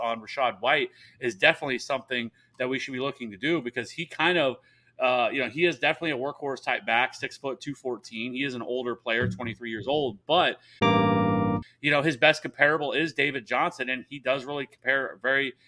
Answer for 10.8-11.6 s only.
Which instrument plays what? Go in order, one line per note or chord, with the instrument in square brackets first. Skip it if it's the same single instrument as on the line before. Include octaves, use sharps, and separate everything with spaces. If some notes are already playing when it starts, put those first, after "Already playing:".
[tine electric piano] A1 G2 A#3 A#5 D6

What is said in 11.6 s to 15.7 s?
you know his best comparable is David Johnson, and he does really compare very